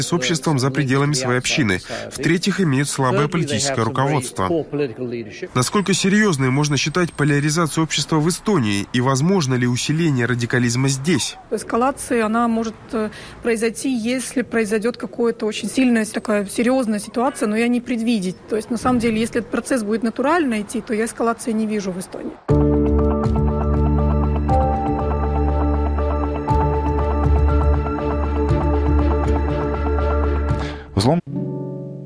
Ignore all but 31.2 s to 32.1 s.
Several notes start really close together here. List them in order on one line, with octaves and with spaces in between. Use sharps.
C#3 E3 F#3 D4 G#3